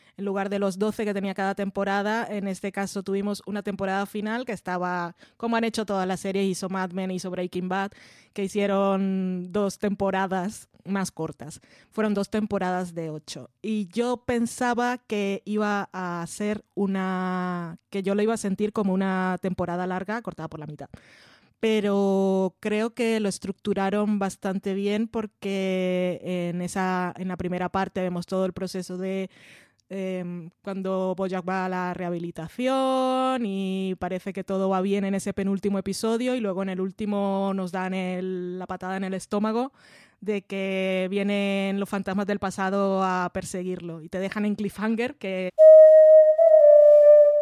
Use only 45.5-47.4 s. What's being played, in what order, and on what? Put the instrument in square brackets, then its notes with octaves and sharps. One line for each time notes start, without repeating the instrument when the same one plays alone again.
[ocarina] D#5
E5
D#5
D5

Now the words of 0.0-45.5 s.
lugar de los 12 que tenía cada temporada, en este caso tuvimos una temporada final que estaba, como han hecho todas las series, hizo Mad Men, hizo Breaking Bad, que hicieron dos temporadas más cortas. Fueron dos temporadas de ocho. Y yo pensaba que iba a ser una. que yo lo iba a sentir como una temporada larga cortada por la mitad. Pero creo que lo estructuraron bastante bien porque en esa. en la primera parte vemos todo el proceso de Em, cuando Bojack va a la rehabilitación y parece que todo va bien en ese penúltimo episodio y luego en el último nos dan la patada en el estómago de que vienen los fantasmas del pasado a perseguirlo y te dejan en cliffhanger, que